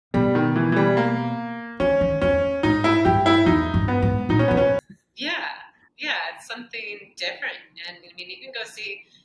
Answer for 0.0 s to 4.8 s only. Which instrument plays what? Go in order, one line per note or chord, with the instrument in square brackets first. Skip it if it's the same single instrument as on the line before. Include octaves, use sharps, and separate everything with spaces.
[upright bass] B2 [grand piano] G3
[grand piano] D#3
E3
E3
G3
A#3
[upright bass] D#3 [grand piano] C#4
[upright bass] D#3
[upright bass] E2 [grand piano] C#4
[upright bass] G#2 [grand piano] D#4
[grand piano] E4
[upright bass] G2 [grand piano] G4
[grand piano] E4
[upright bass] E2 [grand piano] D#4
[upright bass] G2
[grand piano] B3
[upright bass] G#2
[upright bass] A#2 [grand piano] D#4
[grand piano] C#4
[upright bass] B2 [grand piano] B3
[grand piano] C#4